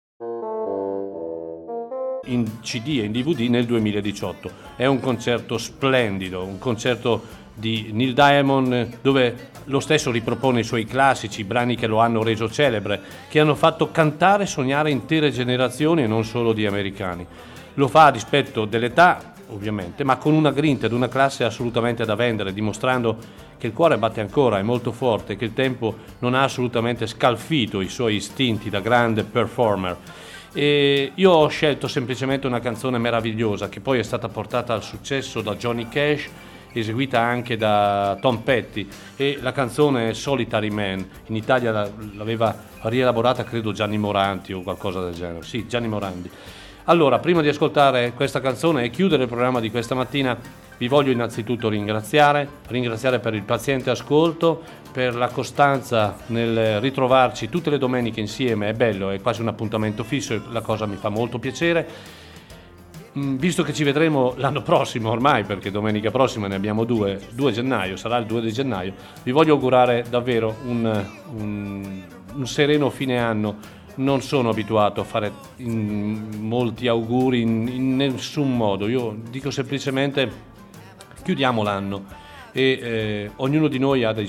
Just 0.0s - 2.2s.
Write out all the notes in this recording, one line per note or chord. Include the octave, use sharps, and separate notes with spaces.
A#2
A3
G2
E2
A#3
C4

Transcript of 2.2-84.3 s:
in CD e in DVD nel 2018. È un concerto splendido, un concerto di Neil Diamond dove lo stesso ripropone i suoi classici, brani che lo hanno reso celebre, che hanno fatto cantare e sognare intere generazioni e non solo di americani. Lo fa a dispetto dell'età, ovviamente, ma con una grinta ed una classe assolutamente da vendere, dimostrando che il cuore batte ancora, è molto forte, che il tempo non ha assolutamente scalfito i suoi istinti da grande performer. E io ho scelto semplicemente una canzone meravigliosa che poi è stata portata al successo da Johnny Cash eseguita anche da Tom Petty e la canzone Solitary Man in Italia l'aveva rielaborata credo Gianni Moranti o qualcosa del genere. Sì Gianni Morandi. Allora prima di ascoltare questa canzone e chiudere il programma di questa mattina vi voglio innanzitutto ringraziare ringraziare per il paziente ascolto per la costanza nel ritrovarci tutte le domeniche insieme. È bello è quasi un appuntamento fisso e la cosa mi fa molto piacere visto che ci vedremo l'anno prossimo ormai, perché domenica prossima ne abbiamo due, 2 gennaio, sarà il 2 di gennaio, vi voglio augurare davvero un, un, un sereno fine anno. Non sono abituato a fare molti auguri in, in nessun modo, io dico semplicemente chiudiamo l'anno e eh, ognuno di noi ha dei